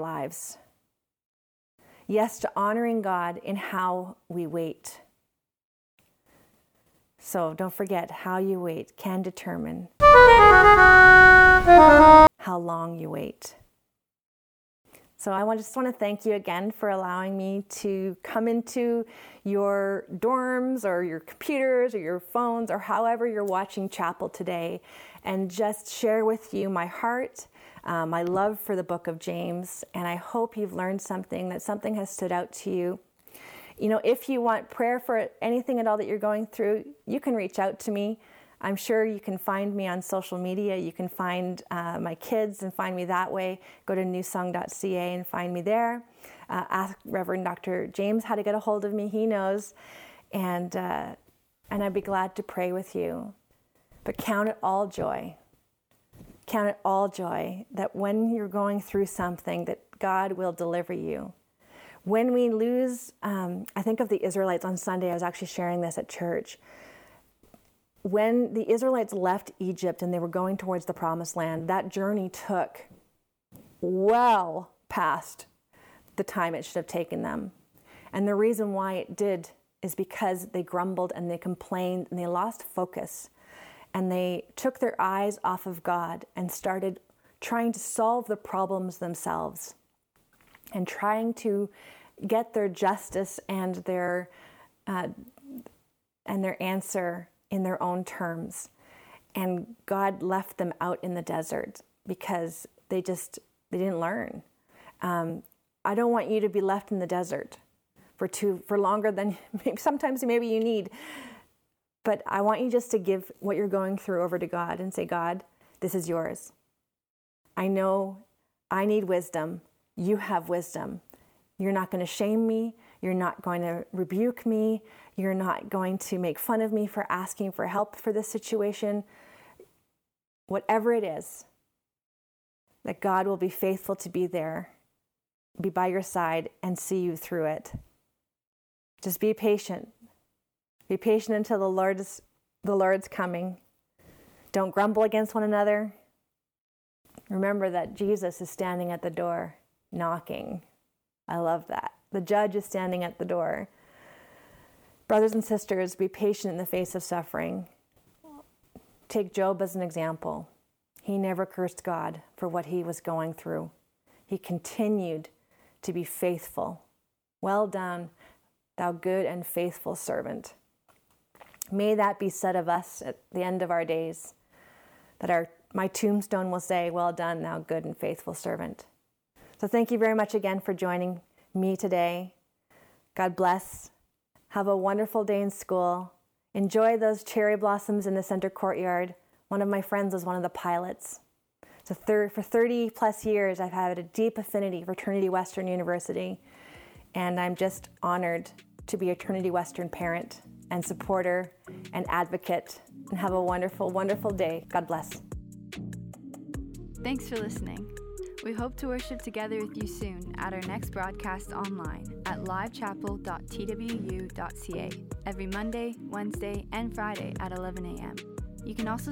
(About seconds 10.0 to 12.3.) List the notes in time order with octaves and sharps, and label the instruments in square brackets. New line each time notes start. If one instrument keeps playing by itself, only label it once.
[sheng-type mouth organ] D5
B4
A#4
G#4
F#4
G#4
F#4
F4
D#4
D4
D#4